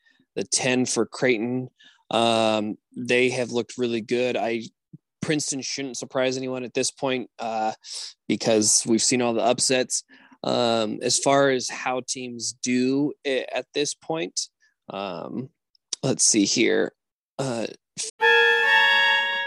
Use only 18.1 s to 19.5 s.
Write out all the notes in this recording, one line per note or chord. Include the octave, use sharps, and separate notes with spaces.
A#4 G#5 A5
C#5 A#5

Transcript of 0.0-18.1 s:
the ten for Creighton. Um, they have looked really good. I Princeton shouldn't surprise anyone at this point uh, because we've seen all the upsets. Um, as far as how teams do at this point, um, let's see here. Uh,